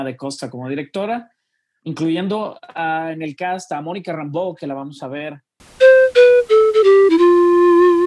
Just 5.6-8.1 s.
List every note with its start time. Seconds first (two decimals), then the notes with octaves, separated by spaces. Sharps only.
5.80 C5
6.15 B4
6.49 A4
6.74 A4
6.84 G4
7.10 E4
7.18 F4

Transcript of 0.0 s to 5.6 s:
de Costa como directora, incluyendo ah, en el cast a Mónica Rambeau, que la vamos a ver